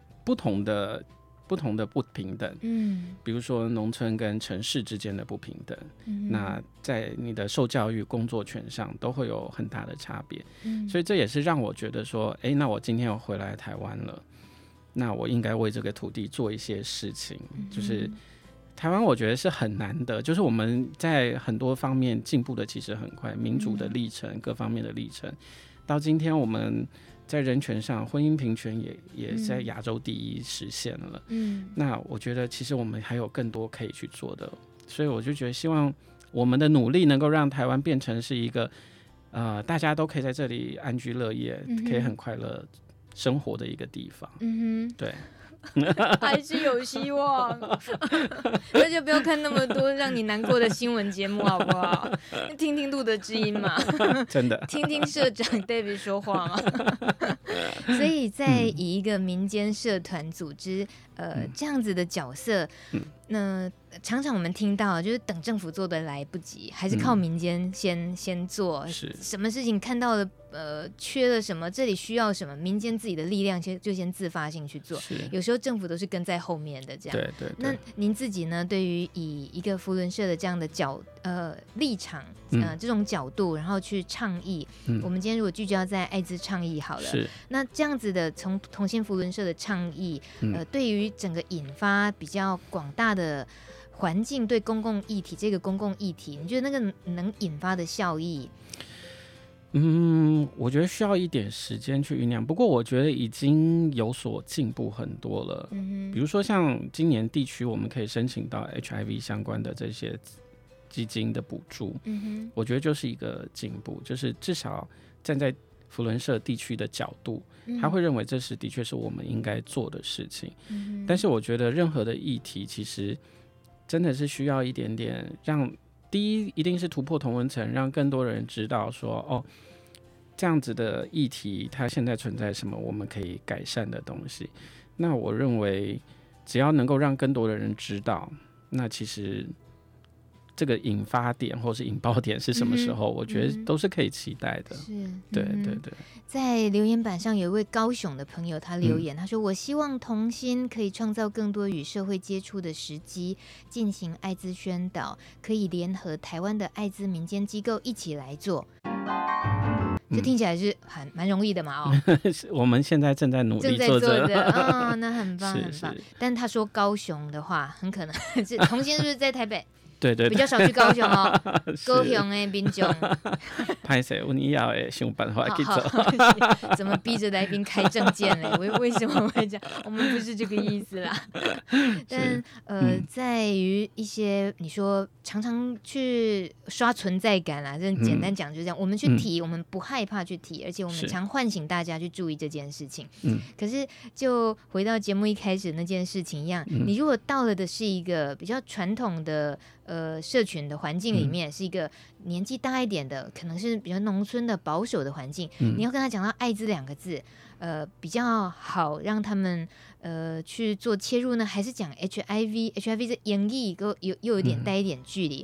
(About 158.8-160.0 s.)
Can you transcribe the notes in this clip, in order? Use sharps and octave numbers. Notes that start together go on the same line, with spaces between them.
G3 A#3 C#4 F4
D#5 F#5 G5 A5 C6
C#6 D6 G6 A#6 C7 C#7
A#1 G#2 G5 D6
G#3 A3 B3 C4 D4
F#2 E6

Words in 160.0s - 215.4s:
这听起来是很蛮容易的嘛？哦，我们现在正在努力做着。哦，那很棒 很棒。是是，但他说高雄的话，很可能 是同心是不是在台北？对对，对，比较少去高雄哦，高雄的民众。拍摄，我你要诶想办法去做。怎么逼着来宾开证件嘞？为为什么会这样？我们不是这个意思啦。但呃，嗯、在于一些你说常常去刷存在感啊，这简单讲就是这样。嗯、我们去提，我们不害怕去提，而且我们常唤醒大家去注意这件事情。嗯。可是就回到节目一开始那件事情一样，嗯、你如果到了的是一个比较传统的呃社群的环境里面，嗯、是一个年纪大一点的，可能是。比较农村的保守的环境，嗯、你要跟他讲到“艾滋”两个字，呃，比较好让他们 呃去做切入呢，还是讲 HIV？HIV 的演绎又又又有点带一点距离。